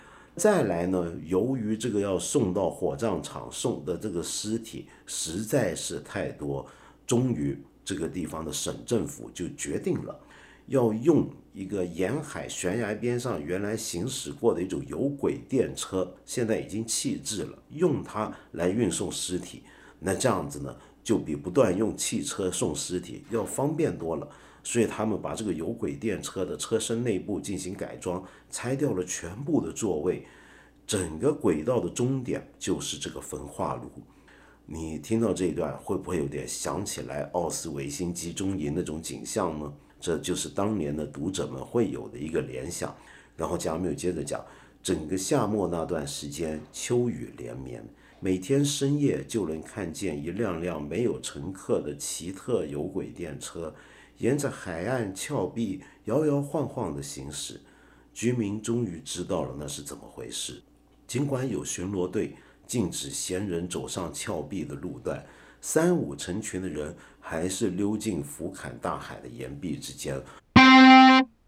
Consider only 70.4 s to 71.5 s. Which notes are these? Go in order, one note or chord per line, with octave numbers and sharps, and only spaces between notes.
C4 G5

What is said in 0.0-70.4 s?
再来呢，由于这个要送到火葬场送的这个尸体实在是太多，终于这个地方的省政府就决定了。要用一个沿海悬崖边上原来行驶过的一种有轨电车，现在已经弃置了，用它来运送尸体。那这样子呢，就比不断用汽车送尸体要方便多了。所以他们把这个有轨电车的车身内部进行改装，拆掉了全部的座位，整个轨道的终点就是这个焚化炉。你听到这一段，会不会有点想起来奥斯维辛集中营那种景象呢？这就是当年的读者们会有的一个联想。然后加缪接着讲，整个夏末那段时间，秋雨连绵，每天深夜就能看见一辆辆没有乘客的奇特有轨电车，沿着海岸峭壁摇摇晃晃地行驶。居民终于知道了那是怎么回事。尽管有巡逻队禁止闲人走上峭壁的路段。三五成群的人还是溜进俯瞰大海的岩壁之间，